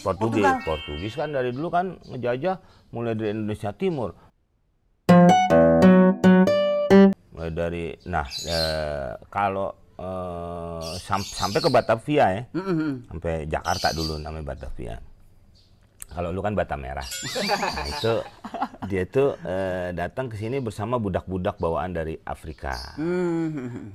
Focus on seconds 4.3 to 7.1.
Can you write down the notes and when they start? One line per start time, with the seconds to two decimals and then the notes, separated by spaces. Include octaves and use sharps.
5.09 F3
5.29 F#5
5.50 E2
5.82 F#3
6.24 F#3
6.47 D5
6.90 G3